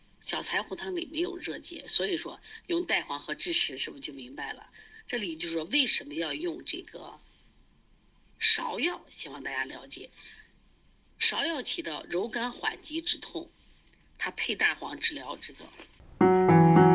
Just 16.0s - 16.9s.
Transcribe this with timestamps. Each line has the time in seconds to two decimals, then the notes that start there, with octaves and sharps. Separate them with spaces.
16.21 F#3
16.48 E3
16.76 F#3